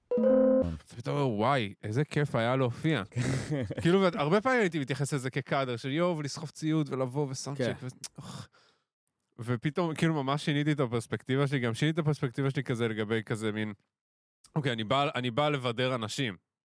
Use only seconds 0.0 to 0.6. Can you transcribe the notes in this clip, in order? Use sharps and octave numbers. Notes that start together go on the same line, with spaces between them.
B4
A3
C5
C4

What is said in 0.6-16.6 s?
אז פתאום וואי, איזה כיף היה להופיע. כאילו, הרבה פעמים הייתי מתייחס לזה כקאדר של יואו, ולסחוב ציוד ולבוא ו soundcheck. כן. ופתאום, כאילו, ממש שיניתי את הפרספקטיבה שלי, גם שיניתי את הפרספקטיבה שלי כזה לגבי כזה מין, אוקיי, אני בא, אני בא לבדר אנשים.